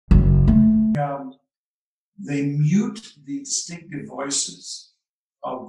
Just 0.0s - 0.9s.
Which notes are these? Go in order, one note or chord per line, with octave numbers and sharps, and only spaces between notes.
F#1
A3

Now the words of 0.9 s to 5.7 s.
um, they mute the distinctive voices of